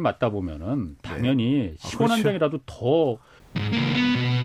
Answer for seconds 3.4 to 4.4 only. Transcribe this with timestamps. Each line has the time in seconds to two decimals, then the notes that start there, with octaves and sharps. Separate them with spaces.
3.56 E2 G#2
3.73 C#2 A#3
3.95 B3
4.15 B2